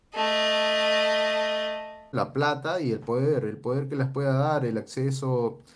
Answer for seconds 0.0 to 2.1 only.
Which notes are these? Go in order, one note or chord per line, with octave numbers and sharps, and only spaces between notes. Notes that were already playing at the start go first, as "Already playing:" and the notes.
A3 D#5